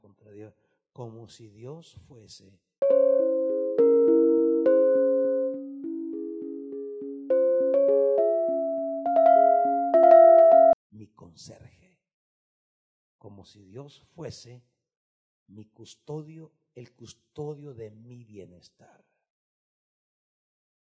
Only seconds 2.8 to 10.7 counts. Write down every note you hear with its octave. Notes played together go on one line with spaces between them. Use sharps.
C#5
C#4 C5
E4
G#4
C#4 A#4
E4
C#4
G#4 C5
C#4
C#4
C#4
E4
G#4
C#4
G#4
C#4
F4 C5
C#4
C#5
G#4
F4 E5
C#4
C#4
C#4 F5
E5
F5
G#4
C#4
F4 E5
F5
E5
G#4
E5
C#4 F5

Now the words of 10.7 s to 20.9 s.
mi conserje, como si Dios fuese mi custodio, el custodio de mi bienestar.